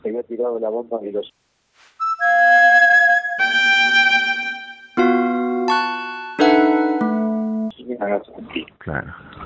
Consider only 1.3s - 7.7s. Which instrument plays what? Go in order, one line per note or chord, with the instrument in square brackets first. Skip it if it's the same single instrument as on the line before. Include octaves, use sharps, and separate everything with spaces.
[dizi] E6
[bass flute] F5 [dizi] G#6
[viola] G5
[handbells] B3 F4 F#4 F5
A5 C#6 F#6
D4 D#4 A4 B4 E5 F#5
A3